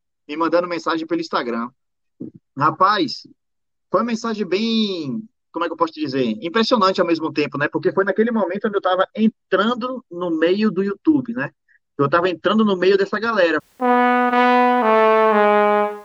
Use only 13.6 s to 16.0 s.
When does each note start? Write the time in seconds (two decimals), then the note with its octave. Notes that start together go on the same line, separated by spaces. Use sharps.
13.81 B3
14.32 B3
14.82 A3
15.32 G#3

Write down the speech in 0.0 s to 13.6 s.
me mandando mensagem pelo Instagram. Rapaz, foi uma mensagem bem como é que eu posso dizer, impressionante ao mesmo tempo, né? Porque foi naquele momento onde eu estava entrando no meio do YouTube, né? Eu estava entrando no meio dessa galera.